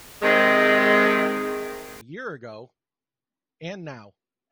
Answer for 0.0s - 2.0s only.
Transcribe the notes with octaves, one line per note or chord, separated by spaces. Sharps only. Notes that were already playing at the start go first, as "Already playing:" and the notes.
C3 D#3 G#3